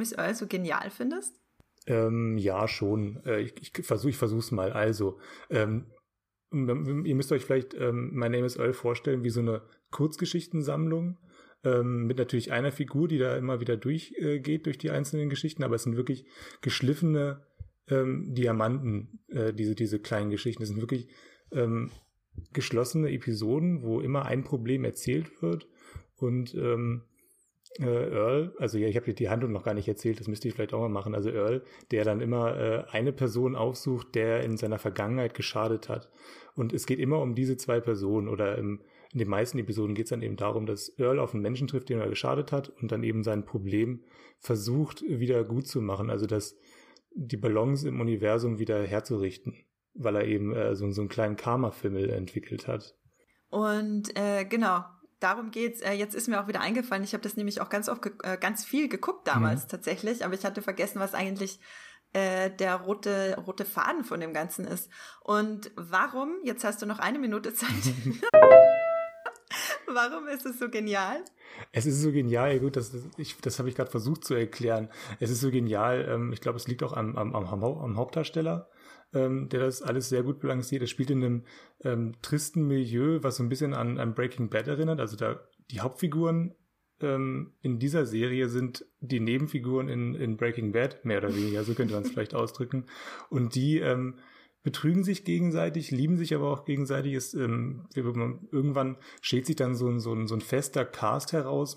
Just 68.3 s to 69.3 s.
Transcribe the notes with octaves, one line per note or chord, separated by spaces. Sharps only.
D#5
C5
E5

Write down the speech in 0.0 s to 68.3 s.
is Earl so genial findest? Ähm, ja, schon. Äh, ich ich versuche ich versuch's mal. Also, ähm, ihr müsst euch vielleicht ähm, My Name is Earl vorstellen wie so eine Kurzgeschichtensammlung ähm, mit natürlich einer Figur, die da immer wieder durchgeht äh, durch die einzelnen Geschichten, aber es sind wirklich geschliffene ähm, Diamanten, äh, diese diese kleinen Geschichten. Es sind wirklich ähm, geschlossene Episoden, wo immer ein Problem erzählt wird und ähm, äh, Earl, also ja, ich habe dir die Handlung noch gar nicht erzählt, das müsste ich vielleicht auch mal machen. Also Earl, der dann immer äh, eine Person aufsucht, der in seiner Vergangenheit geschadet hat. Und es geht immer um diese zwei Personen oder im, in den meisten Episoden geht es dann eben darum, dass Earl auf einen Menschen trifft, den er geschadet hat und dann eben sein Problem versucht wieder gut zu machen. Also dass die Balance im Universum wieder herzurichten, weil er eben äh, so, so einen kleinen Karma-Fimmel entwickelt hat. Und äh, genau, darum geht's. Äh, jetzt ist mir auch wieder eingefallen. Ich habe das nämlich auch ganz oft, äh, ganz viel geguckt damals mhm. tatsächlich, aber ich hatte vergessen, was eigentlich äh, der rote rote Faden von dem Ganzen ist. Und warum? Jetzt hast du noch eine Minute Zeit.